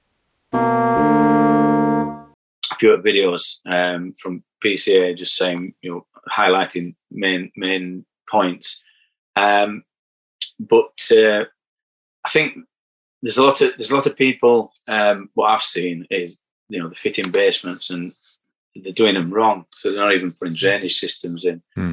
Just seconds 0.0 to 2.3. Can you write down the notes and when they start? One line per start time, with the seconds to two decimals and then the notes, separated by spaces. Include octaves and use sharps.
0.53 B2 A#3
0.96 D2